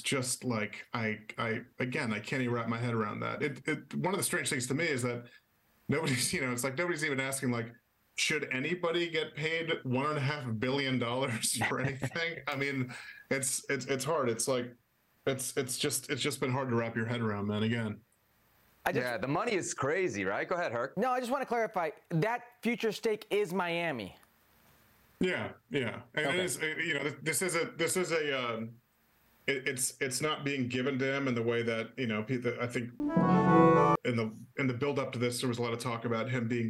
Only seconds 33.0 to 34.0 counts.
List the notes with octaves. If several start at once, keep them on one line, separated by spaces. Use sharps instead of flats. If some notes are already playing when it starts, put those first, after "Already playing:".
Already playing: D4
E4
F#1
F#4
A4
E3 F#4 B4
A4 D5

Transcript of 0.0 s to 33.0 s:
just like I, I again, I can't even wrap my head around that. It, it, one of the strange things to me is that nobody's you know it's like nobody's even asking like should anybody get paid one and a half billion dollars for anything? I mean it's it's it's hard. It's like it's it's just it's just been hard to wrap your head around man again. Just, yeah the money is crazy right? Go ahead herc. No i just want to clarify that future stake is miami yeah yeah and okay. it is you know this is a this is a um, it, it's it's not being given to him in the way that you know I think